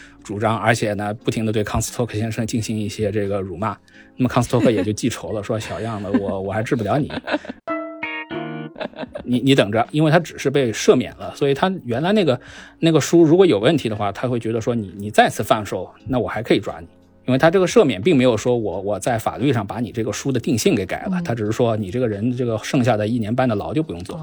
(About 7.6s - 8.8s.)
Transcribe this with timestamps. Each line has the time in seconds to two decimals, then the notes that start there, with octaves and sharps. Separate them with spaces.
7.68 D#4 E5
8.03 D#4 A#4 C#5 A#5
8.31 D#3 A#3 D4 E4 F4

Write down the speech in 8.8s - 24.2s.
你你等着，因为他只是被赦免了，所以他原来那个那个书如果有问题的话，他会觉得说你你再次贩售，那我还可以抓你。因为他这个赦免并没有说我我在法律上把你这个书的定性给改了，他只是说你这个人这个剩下的一年半的牢就不用坐了。